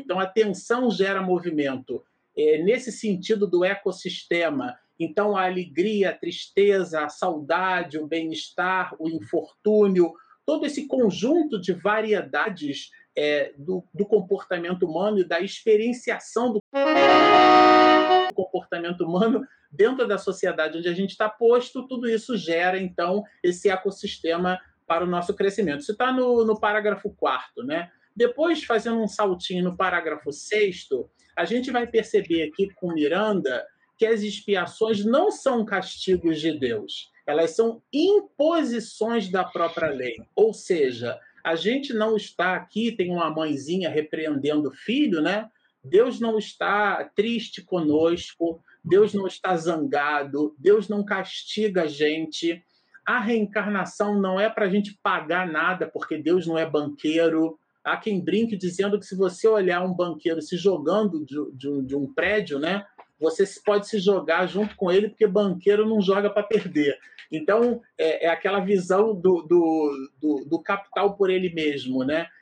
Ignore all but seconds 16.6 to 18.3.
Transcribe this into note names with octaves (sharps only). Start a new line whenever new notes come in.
C#4
D#4
C#4 F4
G#4
D#4 F#4
F4 G#4
D#4 F#4
F#4